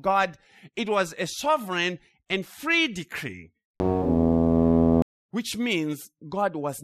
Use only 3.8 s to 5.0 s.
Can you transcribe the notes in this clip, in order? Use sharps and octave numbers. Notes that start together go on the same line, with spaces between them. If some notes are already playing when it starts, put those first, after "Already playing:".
Already playing: F#2
E2